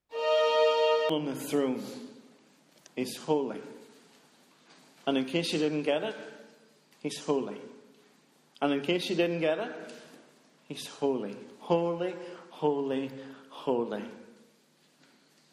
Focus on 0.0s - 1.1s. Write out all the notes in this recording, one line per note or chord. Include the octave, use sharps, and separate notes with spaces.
A#4 D#5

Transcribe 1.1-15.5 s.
on the throne is holy. And in case you didn't get it, he's holy. And in case you didn't get it, he's holy. Holy, holy, holy.